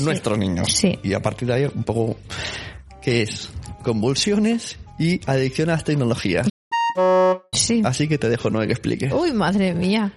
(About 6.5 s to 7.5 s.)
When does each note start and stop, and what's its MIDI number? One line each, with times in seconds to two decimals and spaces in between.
6.72 6.89 82
6.97 7.32 54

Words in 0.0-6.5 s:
Sí. nuestros niños. Sí. Y a partir de ahí un poco, ¿qué es? Convulsiones y adicción a las tecnologías.